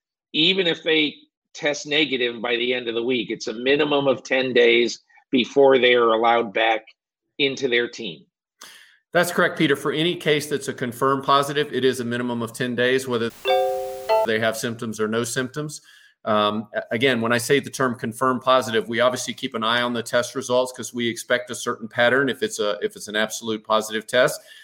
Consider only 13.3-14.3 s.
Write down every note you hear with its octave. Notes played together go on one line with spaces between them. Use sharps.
G4 C5 F#5
A4 E5 A5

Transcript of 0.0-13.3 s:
even if they test negative by the end of the week. It's a minimum of 10 days before they are allowed back into their team. That's correct, Peter. For any case that's a confirmed positive, it is a minimum of 10 days, whether